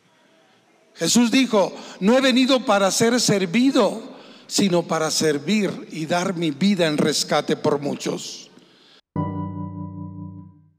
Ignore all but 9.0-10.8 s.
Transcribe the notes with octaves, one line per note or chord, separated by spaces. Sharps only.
G2 D#3 F#3 D4 B5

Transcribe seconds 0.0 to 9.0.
Jesús dijo, no he venido para ser servido, sino para servir y dar mi vida en rescate por muchos.